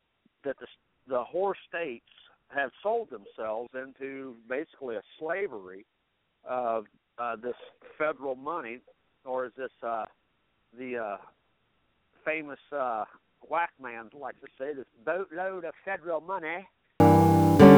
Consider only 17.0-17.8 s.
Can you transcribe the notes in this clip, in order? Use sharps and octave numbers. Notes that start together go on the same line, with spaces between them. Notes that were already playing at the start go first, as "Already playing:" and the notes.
Already playing: G2 E3 A#3 D4
D3 G3 C#4